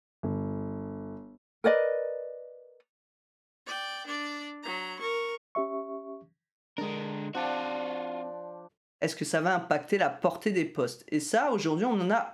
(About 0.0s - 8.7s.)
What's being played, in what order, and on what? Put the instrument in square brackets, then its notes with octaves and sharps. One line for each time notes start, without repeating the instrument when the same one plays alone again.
[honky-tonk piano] G1
[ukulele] A#4 B4 D5 D#5
[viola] D5 G5
D4 D5
F#3 A#5
A#4 C#6
[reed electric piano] C#4 G4 E5 C#6
[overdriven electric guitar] D3 A#4 [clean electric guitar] G#3 D4
[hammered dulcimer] F3 D4 [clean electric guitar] C4 [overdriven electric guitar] F4 F#4 [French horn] D5